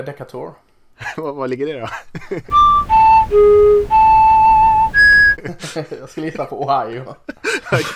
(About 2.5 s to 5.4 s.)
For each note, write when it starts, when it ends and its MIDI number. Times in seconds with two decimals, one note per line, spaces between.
2.53 2.79 86
2.90 3.19 81
3.32 3.78 68
3.91 4.85 81
4.95 5.30 92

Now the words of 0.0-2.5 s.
Decatur. Vad vad ligger det då?